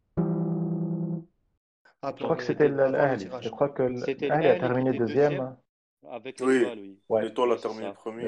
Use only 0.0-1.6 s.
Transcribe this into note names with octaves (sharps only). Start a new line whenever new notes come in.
E3 F3 G3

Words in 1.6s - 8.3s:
Ah, Je crois que c'était l'Ali. Je crois que C'était l'Ali a terminé deuxième. deuxième. avec Oui. l'étoile, oui. Ouais. L'étoile a terminé premier.